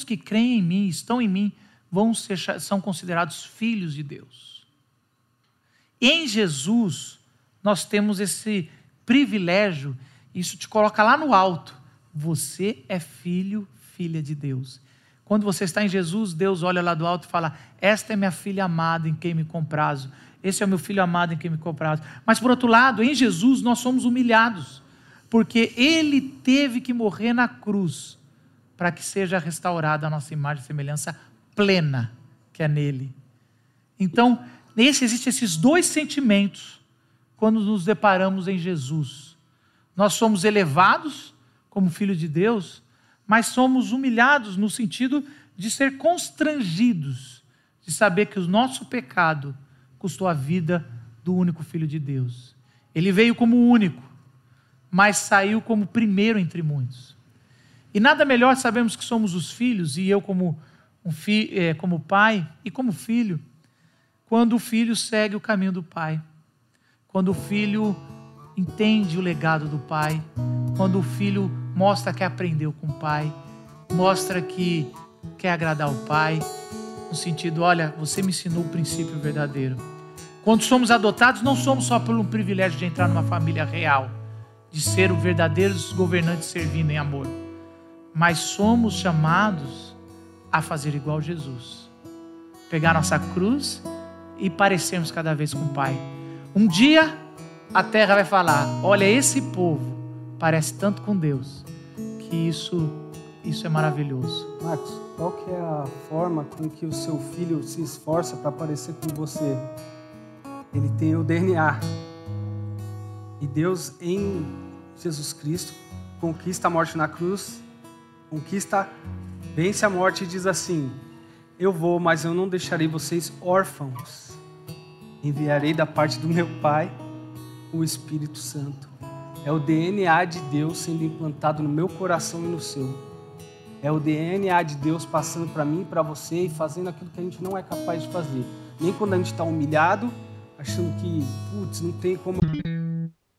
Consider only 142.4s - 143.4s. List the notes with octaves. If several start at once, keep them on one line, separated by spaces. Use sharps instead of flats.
E3
D#3
D4
F3
E3